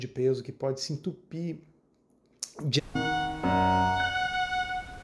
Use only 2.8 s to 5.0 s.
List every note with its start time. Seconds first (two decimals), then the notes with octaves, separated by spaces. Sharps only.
2.95 D#3 F#5
3.43 F#2 D5 F#5
4.00 F#6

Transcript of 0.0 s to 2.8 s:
de peso, que pode se entupir de